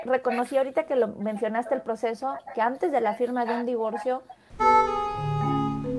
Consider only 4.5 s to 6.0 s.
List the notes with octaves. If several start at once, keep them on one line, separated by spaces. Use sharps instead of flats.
B3 G4 A4 B4
G#4
A2 D3
A3 C#4 F4
C4 B4